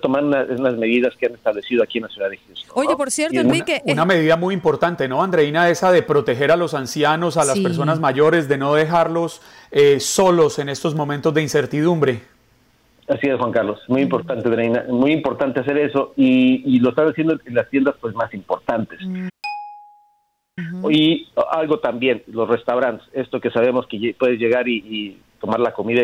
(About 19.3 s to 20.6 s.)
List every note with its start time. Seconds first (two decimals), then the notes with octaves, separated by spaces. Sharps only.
19.44 G#5